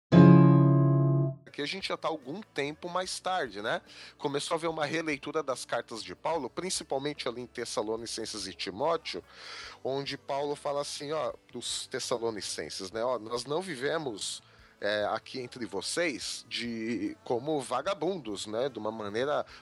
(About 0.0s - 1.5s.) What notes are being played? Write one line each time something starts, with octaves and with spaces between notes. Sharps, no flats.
C#3 F3 E4 D#5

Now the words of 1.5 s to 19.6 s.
aqui a gente já está algum tempo mais tarde, né? Começou a haver uma releitura das cartas de Paulo, principalmente ali em Tessalonicenses e Timóteo, onde Paulo fala assim, ó, dos Tessalonicenses, né? Ó, nós não vivemos é, aqui entre vocês de como vagabundos, né? De uma maneira